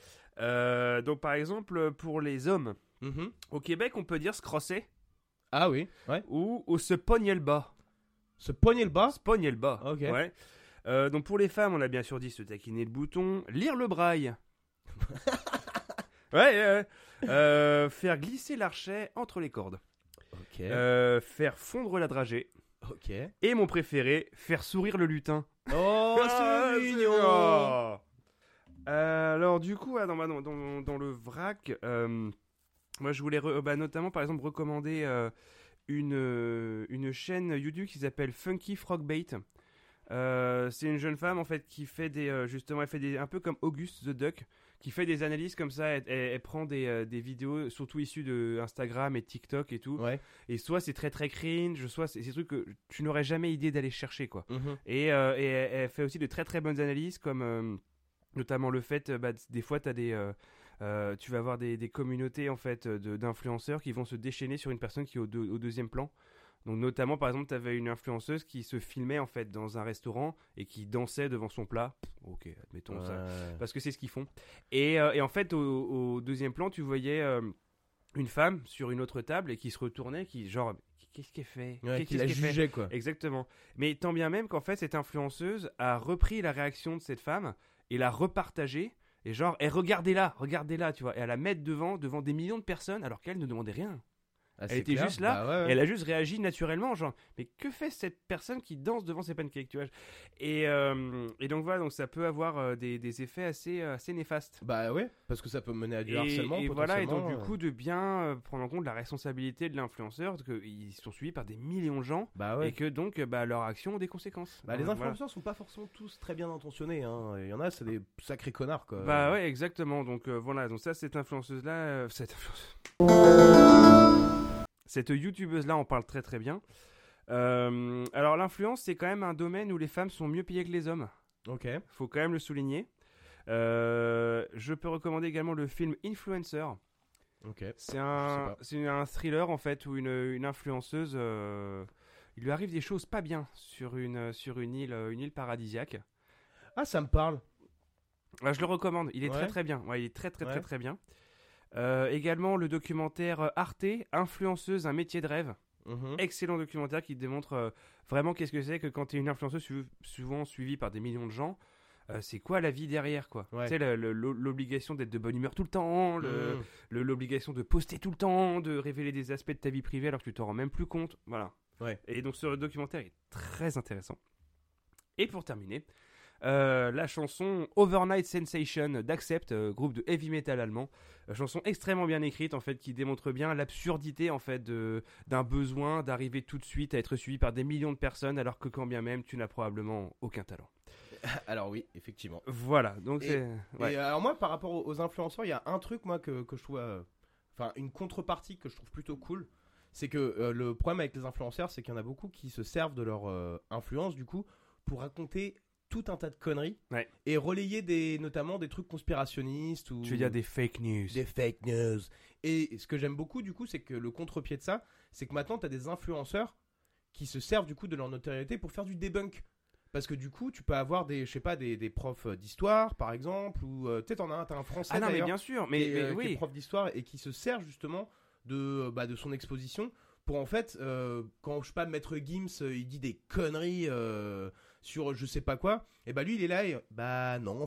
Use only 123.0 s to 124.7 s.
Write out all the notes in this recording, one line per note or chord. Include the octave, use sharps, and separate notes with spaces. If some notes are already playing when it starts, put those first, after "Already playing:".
Already playing: F3
A3
E3
A3
D4 E4
A2
E4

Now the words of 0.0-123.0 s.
Euh, donc par exemple pour les hommes Mhm. au Québec on peut dire se crosser Ah oui, ouais. ou, ou se pogner le bas. Se poigner le bas? Se pogner le bas. Ok. Ouais. Euh, donc pour les femmes, on a bien sûr dit se taquiner le bouton, lire le braille. ouais, ouais, ouais. Euh, faire glisser l'archet entre les cordes. Ok. Euh, faire fondre la dragée. Ok. Et mon préféré, faire sourire le lutin. Oh, Euh, alors du coup, ah, dans, dans, dans, dans le vrac, euh, moi je voulais re- bah, notamment par exemple recommander euh, une, une chaîne YouTube qui s'appelle Funky Frog Bait. Euh, c'est une jeune femme en fait qui fait des euh, justement elle fait des un peu comme Auguste the Duck qui fait des analyses comme ça elle, elle- elle prend des, euh, des vidéos surtout issues de Instagram et TikTok et tout Ouais. et soit c'est très très cringe soit c'est des trucs que tu n'aurais jamais idée d'aller chercher quoi Mhm. et, euh, et elle, elle fait aussi de très très bonnes analyses, comme notamment le fait, bah, des fois, tu as des, euh, tu vas avoir des, des communautés en fait d'influenceurs qui vont se déchaîner sur une personne qui est au, deux- au deuxième plan. Donc notamment par exemple, tu avais une influenceuse qui se filmait en fait dans un restaurant et qui dansait devant son plat. Ok, admettons ça parce que c'est ce qu'ils font. Et, euh, et en fait, au, au deuxième plan, tu voyais euh, une femme sur une autre table et qui se retournait, qui genre, qu'est-ce qu'elle fait? Ouais, Qu'est-ce qui la qu'elle jugeait, quoi. Exactement. Mais tant bien même qu'en fait, cette influenceuse a repris la réaction de cette femme et l'a repartagée. Et genre, et regardez-la, regardez-la, tu vois. Et elle la mettre devant, devant des millions de personnes alors qu'elle ne demandait rien. Ah, Elle était clair. juste là, Bah ouais, ouais. Et elle a juste réagi naturellement, genre, mais que fait cette personne qui danse devant ses pancakes, tu vois? Et, euh, et donc voilà, donc ça peut avoir euh, des, des effets assez, euh, assez néfastes. Bah ouais, parce que ça peut mener à du Et, harcèlement. et voilà, et donc du coup, de bien prendre en compte la responsabilité de l'influenceur, parce qu'ils sont suivis par des millions de gens, Bah ouais. et que donc bah, leurs actions ont des conséquences. Bah, les Voilà. influenceurs sont pas forcément tous très bien intentionnés. Hein. Il y en a, c'est des sacrés connards, quoi. Bah ouais, exactement. Donc euh, voilà, donc ça, cette influenceuse-là, euh, cette, influenceuse-